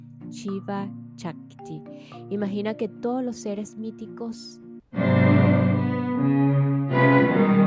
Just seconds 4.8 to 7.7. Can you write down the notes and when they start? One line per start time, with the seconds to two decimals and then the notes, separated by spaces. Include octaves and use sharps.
4.98 G#2 C3 F#3 B3 D4 C5
5.73 B3
6.16 C#3
6.92 C3 G#3 C#4 F4 B4
7.27 B2 D#3 G3 G#3